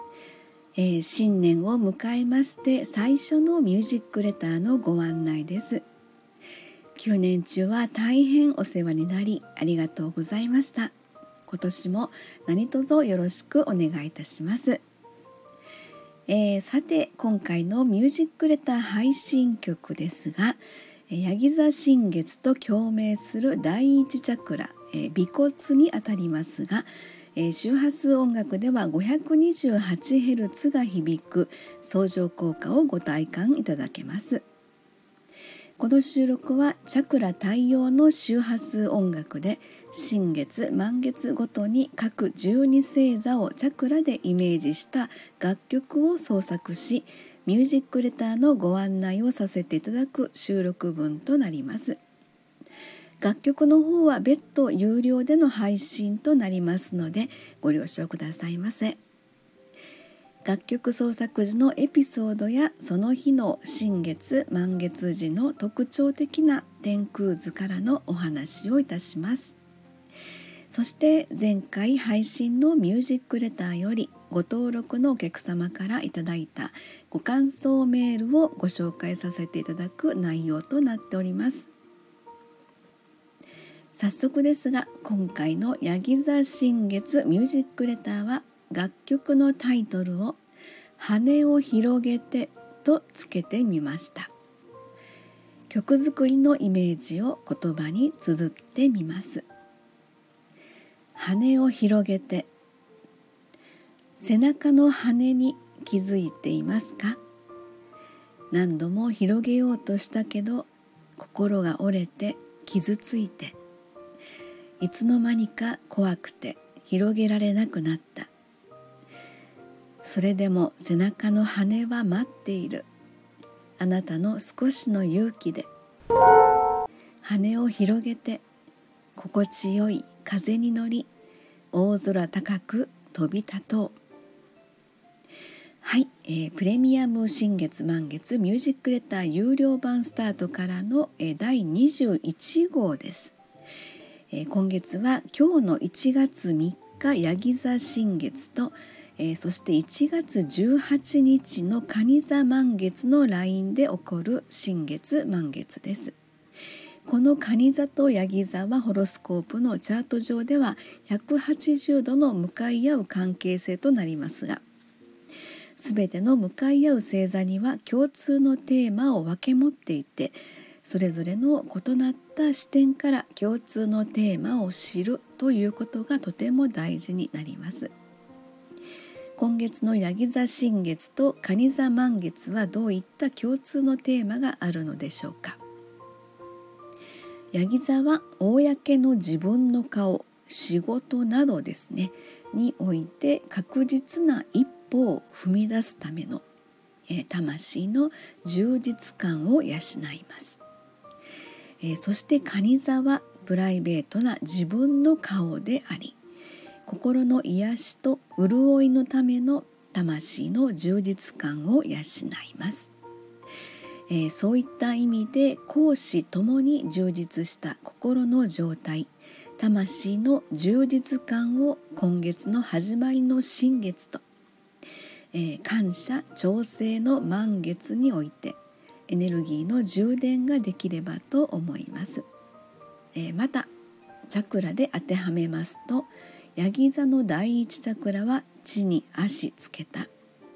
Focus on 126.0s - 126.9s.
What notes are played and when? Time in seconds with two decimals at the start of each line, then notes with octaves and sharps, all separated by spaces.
126.10 A#4
126.16 C5
126.21 F#5
126.27 A4